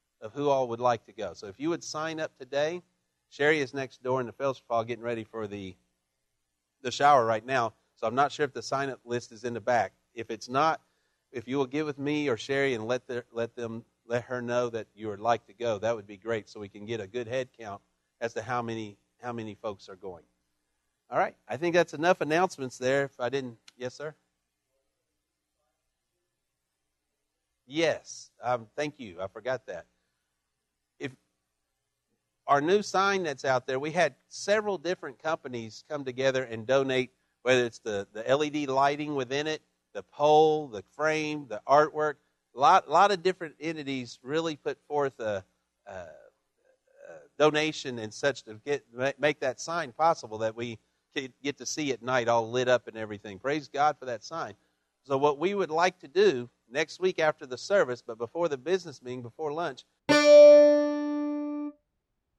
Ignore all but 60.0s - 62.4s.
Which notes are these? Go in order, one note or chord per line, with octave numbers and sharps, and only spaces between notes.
D4 D5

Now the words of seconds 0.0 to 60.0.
of who all would like to go. So, if you would sign up today, Sherry is next door in the fellowship hall getting ready for the the shower right now. So, I'm not sure if the sign up list is in the back. If it's not, if you will get with me or Sherry and let the, let them let her know that you would like to go, that would be great, so we can get a good head count as to how many how many folks are going. All right, I think that's enough announcements there. If I didn't, yes, sir. Yes, um, thank you. I forgot that. If our new sign that's out there, we had several different companies come together and donate, whether it's the, the LED lighting within it, the pole, the frame, the artwork. A lot, lot of different entities really put forth a, a, a donation and such to get make that sign possible that we get to see at night all lit up and everything. Praise God for that sign. So what we would like to do next week after the service, but before the business meeting, before lunch,